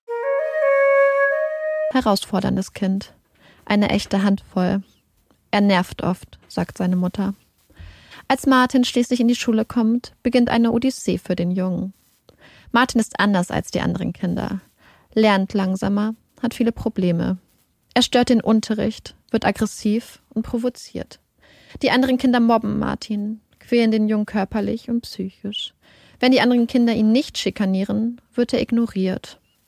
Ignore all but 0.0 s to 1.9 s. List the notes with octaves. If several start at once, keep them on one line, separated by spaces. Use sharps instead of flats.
A#4
C#5
D#5
C#5
D#5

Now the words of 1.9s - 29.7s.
herausforderndes Kind. Eine echte Handvoll. Er nervt oft, sagt seine Mutter. Als Martin schließlich in die Schule kommt, beginnt eine Odyssee für den Jungen. Martin ist anders als die anderen Kinder, lernt langsamer, hat viele Probleme. Er stört den Unterricht, wird aggressiv und provoziert. Die anderen Kinder mobben Martin, quälen den Jungen körperlich und psychisch. Wenn die anderen Kinder ihn nicht schikanieren, wird er ignoriert,